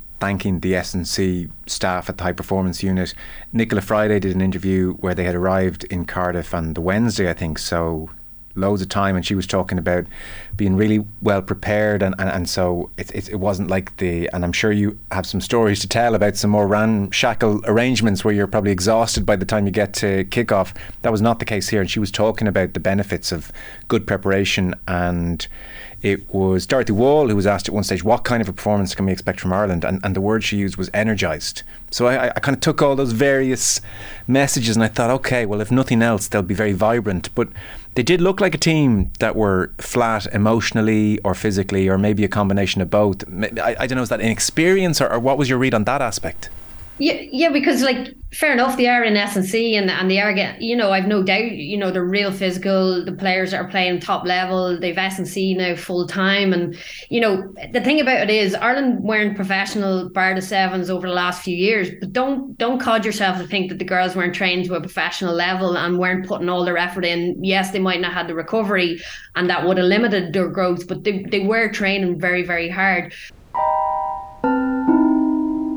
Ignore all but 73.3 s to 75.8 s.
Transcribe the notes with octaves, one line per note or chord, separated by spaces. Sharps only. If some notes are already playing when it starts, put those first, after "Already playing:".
D#5 G5 A#5 B5
C4 B4 A5 F6
C4 D#4 E4